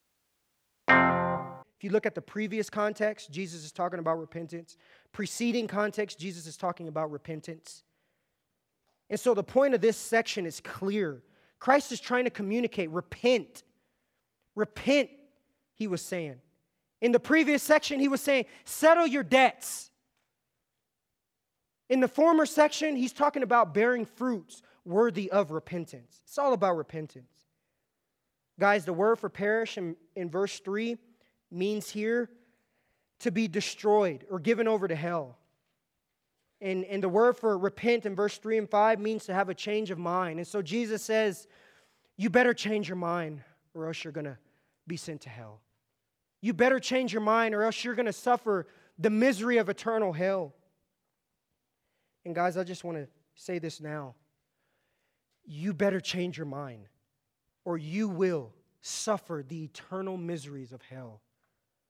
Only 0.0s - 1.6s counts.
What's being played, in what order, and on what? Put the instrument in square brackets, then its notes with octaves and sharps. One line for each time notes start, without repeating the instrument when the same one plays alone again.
[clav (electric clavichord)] F2 C3 F3 C4